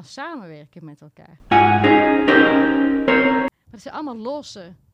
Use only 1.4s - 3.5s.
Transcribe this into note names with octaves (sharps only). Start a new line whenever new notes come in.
G#2 F4 F#5 G#5
C#4 D#4 G#4 C5
C#4 D#4 G4 A#4 C5
C4 A#4 C5 C#5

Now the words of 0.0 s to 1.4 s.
samenwerken met elkaar.